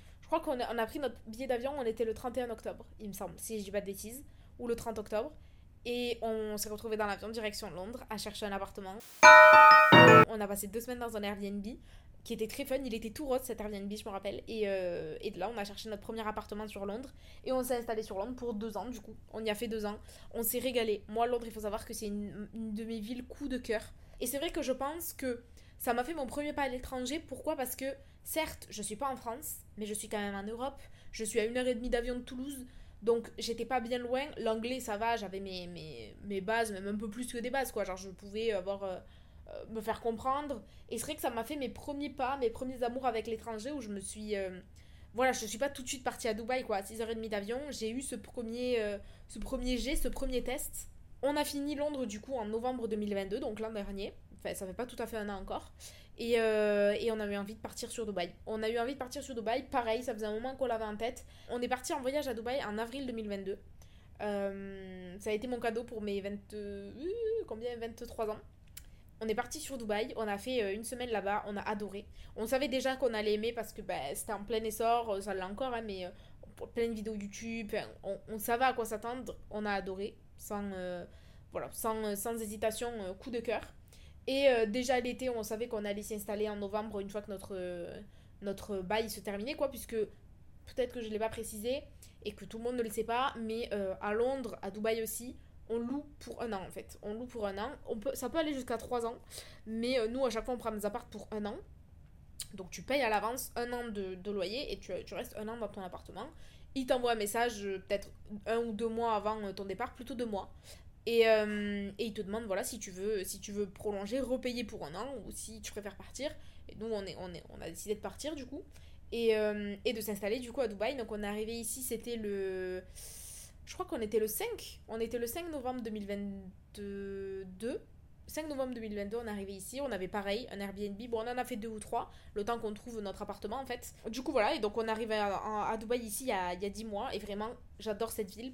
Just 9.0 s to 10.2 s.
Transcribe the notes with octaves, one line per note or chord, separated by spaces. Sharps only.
D#5 A5 B5 E6 F#6 D7
A5
A#6
A1 B2 A#5
A4 D#7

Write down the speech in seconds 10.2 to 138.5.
On a passé deux semaines dans un Airbnb qui était très fun. Il était tout rose cet Airbnb, je me rappelle. Et, euh, et de là, on a cherché notre premier appartement sur Londres. Et on s'est installé sur Londres pour deux ans, du coup. On y a fait deux ans. On s'est régalé. Moi, Londres, il faut savoir que c'est une, une de mes villes coup de cœur. Et c'est vrai que je pense que ça m'a fait mon premier pas à l'étranger. Pourquoi? Parce que, certes, je suis pas en France, mais je suis quand même en Europe. Je suis à une heure et demie d'avion de Toulouse. Donc, j'étais pas bien loin. L'anglais, ça va, j'avais mes, mes, bases, même un peu plus que des bases, quoi. Genre, je pouvais avoir. euh, euh, me faire comprendre. Et c'est vrai que ça m'a fait mes premiers pas, mes premiers amours avec l'étranger où je me suis. euh, voilà, je suis pas tout de suite partie à Dubaï, quoi, à 6h30 d'avion. J'ai eu ce premier, euh, ce premier jet, ce premier test. On a fini Londres, du coup, en novembre 2022, donc l'an dernier. Enfin, ça fait pas tout à fait un an encore. Et, euh, et on a eu envie de partir sur Dubaï. On a eu envie de partir sur Dubaï. Pareil, ça faisait un moment qu'on l'avait en tête. On est parti en voyage à Dubaï en avril 2022. Euh, ça a été mon cadeau pour mes 20, euh, combien? 23 ans. On est parti sur Dubaï, on a fait euh, une semaine là-bas, on a adoré. On savait déjà qu'on allait aimer parce que bah, c'était en plein essor, ça l'est encore, hein, mais euh, plein de vidéos YouTube, on, savait à quoi s'attendre, on a adoré, sans, voilà, sans, sans hésitation, coup de cœur. Et euh, déjà l'été, on savait qu'on allait s'y installer en novembre une fois que notre, euh, notre bail se terminait, quoi, puisque peut-être que je ne l'ai pas précisé et que tout le monde ne le sait pas, mais euh, à Londres, à Dubaï aussi, on loue pour un an en fait. On loue pour un an. On peut, ça peut aller jusqu'à trois ans, mais nous à chaque fois on prend des apparts pour un an. Donc tu payes à l'avance un an de, loyer et tu, tu restes un an dans ton appartement. Il t'envoie un message peut-être un ou deux mois avant ton départ, plutôt deux mois. Et, euh, il te demande voilà si tu veux si tu veux prolonger, repayer pour un an ou si tu préfères partir. Et nous on est on est on a décidé de partir du coup et, euh, et de s'installer du coup à Dubaï. Donc on est arrivé ici, c'était le je crois qu'on était le 5. On était le 5 novembre 2022. 5 novembre 2022, on est arrivé ici. On avait pareil, un Airbnb. Bon, on en a fait deux ou trois, le temps qu'on trouve notre appartement en fait. Du coup, voilà. Et donc, on est arrivé à Dubaï ici il y, a, il y a 10 mois. Et vraiment, j'adore cette ville.